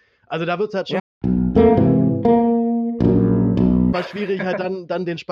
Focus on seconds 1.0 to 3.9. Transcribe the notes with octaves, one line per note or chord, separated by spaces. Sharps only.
B1
F2 A3 A#3
G#2 C3 E3
A#3
A#1 F#2
B1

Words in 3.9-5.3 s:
mal schwierig, halt dann, dann, den